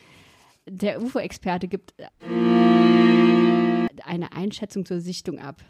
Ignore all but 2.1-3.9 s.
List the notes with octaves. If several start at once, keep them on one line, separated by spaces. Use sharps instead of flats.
F3 A#3 E4